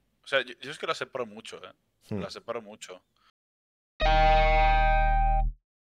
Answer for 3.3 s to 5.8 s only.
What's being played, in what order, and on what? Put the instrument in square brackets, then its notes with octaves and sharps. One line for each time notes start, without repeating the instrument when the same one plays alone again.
[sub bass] D#1 [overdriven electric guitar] D#5 G5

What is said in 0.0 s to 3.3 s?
O sea, yo, yo es que las separo mucho, ¿eh? Hmm. La separo mucho.